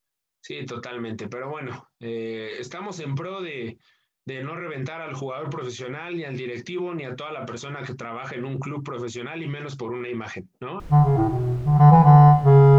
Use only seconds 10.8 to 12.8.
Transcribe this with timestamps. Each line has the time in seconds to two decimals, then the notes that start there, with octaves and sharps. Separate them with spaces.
10.91 D3
11.04 C#3
11.17 A2
11.29 B2
11.66 D3
11.79 D3
11.91 E3
12.04 D3
12.42 C#3